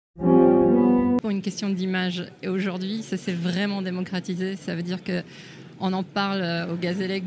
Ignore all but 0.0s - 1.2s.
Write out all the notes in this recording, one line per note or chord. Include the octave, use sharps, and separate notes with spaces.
F3 G3 C4 C#4
B3